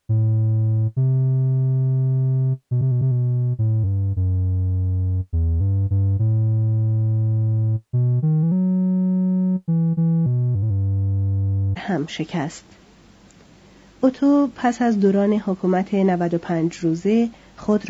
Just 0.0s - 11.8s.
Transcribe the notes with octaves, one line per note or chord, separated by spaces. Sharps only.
A2
C3
B2
C3
B2
C3
B2
A2
F#2
G2
F#2
E2
G2
G2
A2
B2
D#3
E3
F#3
E3
E3
B2
G2
A2
G2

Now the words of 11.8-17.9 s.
هم شکست. اوتو پس از دوران حکومت 95 روزه خود